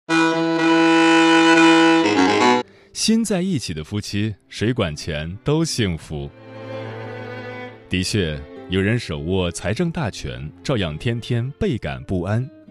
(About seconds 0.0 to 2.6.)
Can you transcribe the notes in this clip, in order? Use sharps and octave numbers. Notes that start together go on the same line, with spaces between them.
E3
E3
E3
E3
G#2
F#2
G#2
B2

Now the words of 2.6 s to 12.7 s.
心在一起的夫妻，谁管钱都幸福。的确，有人手握财政大权，照样天天倍感不安；